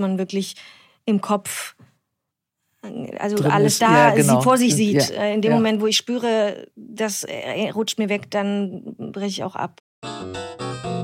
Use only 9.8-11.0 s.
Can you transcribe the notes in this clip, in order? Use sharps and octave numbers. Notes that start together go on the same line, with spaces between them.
A3 D4 E4 F4 G#4 A4
F#2
E4 F4 B4 F#5 A5 A#5
B2 C#4 A4 C#5 D#5 G5
C5 D#5 G5
B2 F3 A3 A#3